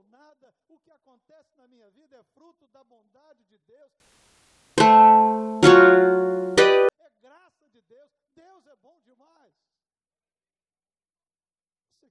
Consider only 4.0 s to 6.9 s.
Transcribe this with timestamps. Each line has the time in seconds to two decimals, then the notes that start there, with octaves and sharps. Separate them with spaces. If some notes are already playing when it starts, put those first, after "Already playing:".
4.78 A3 C5
5.63 F#3 F4 F#4 C#5
6.58 G4 B4 D5 D#5